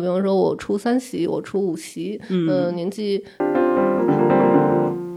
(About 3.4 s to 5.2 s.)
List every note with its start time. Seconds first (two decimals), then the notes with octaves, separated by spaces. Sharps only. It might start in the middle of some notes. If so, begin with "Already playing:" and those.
Already playing: C4 D4 F4 G4
3.55 C4 F4
3.76 G3 C4
3.98 F3 A#3
4.08 D3 G3
4.19 F3 A#3
4.30 G3 C4
4.40 F3 A#3
4.54 D3 G3
4.69 F3